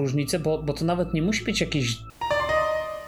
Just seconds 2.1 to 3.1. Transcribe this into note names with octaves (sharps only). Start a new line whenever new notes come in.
A#5
D5
C6
D#5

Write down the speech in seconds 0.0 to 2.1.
różnicę, bo, bo to nawet nie musi być jakieś